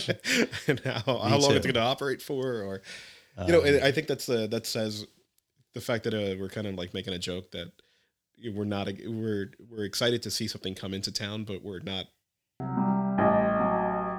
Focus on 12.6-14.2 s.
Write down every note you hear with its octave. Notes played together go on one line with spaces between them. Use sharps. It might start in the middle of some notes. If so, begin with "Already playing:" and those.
Already playing: C2 F#3
G3
A1 D#5
F#3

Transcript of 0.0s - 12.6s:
and how, how long too. it's going to operate for, or you know, and I think that's the that says the fact that uh, we're kind of like making a joke that we're not we're we're excited to see something come into town, but we're not